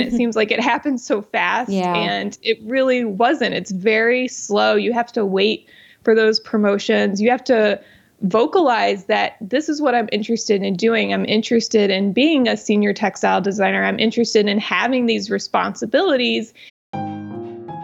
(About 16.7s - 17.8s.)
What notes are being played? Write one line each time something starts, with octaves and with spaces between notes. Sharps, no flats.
G#2 D#3 G5
A#2
E3 G#5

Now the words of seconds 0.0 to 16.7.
it seems like it happened so fast. Yeah. And it really wasn't. It's very slow. You have to wait for those promotions. You have to vocalize that this is what I'm interested in doing. I'm interested in being a senior textile designer. I'm interested in having these responsibilities.